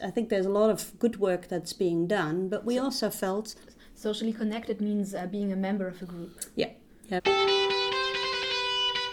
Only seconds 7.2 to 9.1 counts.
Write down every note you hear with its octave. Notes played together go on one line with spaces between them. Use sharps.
G4 A4
B4
B4
C5
B4
C5
B4
C5
B4
B4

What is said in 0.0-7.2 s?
I think there's a lot of good work that's being done, but we also felt, Socially connected means uh, being a member of a group. yeah, yeah,